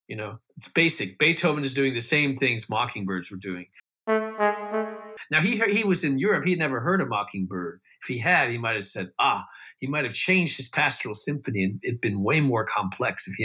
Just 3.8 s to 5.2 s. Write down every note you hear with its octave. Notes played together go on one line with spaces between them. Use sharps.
A3
G#3
A3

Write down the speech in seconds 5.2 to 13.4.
Now he he was in Europe. He had never heard a mockingbird. If he had, he might have said, "Ah." He might have changed his pastoral symphony and it'd been way more complex if he